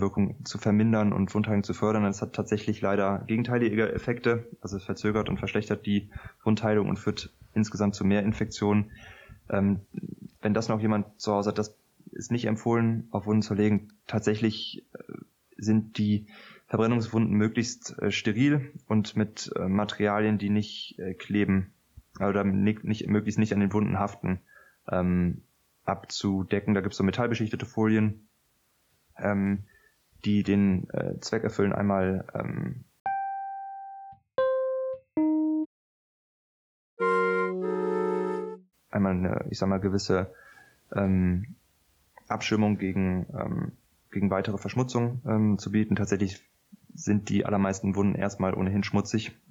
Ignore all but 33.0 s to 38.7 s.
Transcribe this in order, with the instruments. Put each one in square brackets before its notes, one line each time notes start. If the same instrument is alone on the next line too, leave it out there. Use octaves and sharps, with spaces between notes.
[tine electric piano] G5
C5
D#4
[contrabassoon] F#3 [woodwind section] A#4 C6
[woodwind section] D#4 G#4 A4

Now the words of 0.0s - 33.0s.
Wirkung zu vermindern und Wundheilung zu fördern. Es hat tatsächlich leider gegenteilige Effekte, also es verzögert und verschlechtert die Wundheilung und führt insgesamt zu mehr Infektionen. Ähm, wenn das noch jemand zu Hause hat, das ist nicht empfohlen, auf Wunden zu legen. Tatsächlich äh, sind die Verbrennungswunden möglichst äh, steril und mit äh, Materialien, die nicht äh, kleben oder nicht, nicht, möglichst nicht an den Wunden haften, ähm, abzudecken. Da gibt es so metallbeschichtete Folien, ähm, die den äh, Zweck erfüllen, einmal, ähm,